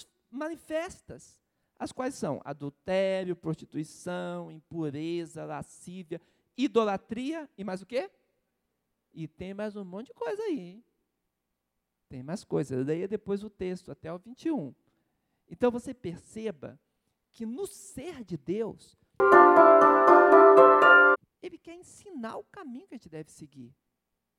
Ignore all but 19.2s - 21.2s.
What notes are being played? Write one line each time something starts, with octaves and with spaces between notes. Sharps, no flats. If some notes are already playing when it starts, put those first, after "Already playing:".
Already playing: G4 A#4 C5
D4 F4
E4
D4
D4 F4
E4 G4
C5 E5
D5 F5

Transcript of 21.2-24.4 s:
ele quer ensinar o caminho que a gente deve seguir.